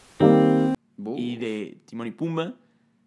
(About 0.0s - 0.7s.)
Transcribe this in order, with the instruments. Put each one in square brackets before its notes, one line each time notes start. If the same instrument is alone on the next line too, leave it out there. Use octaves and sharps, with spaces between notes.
[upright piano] D#3 G3 A#3 [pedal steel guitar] C4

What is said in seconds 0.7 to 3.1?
Uf. Y de Timón y Pumba.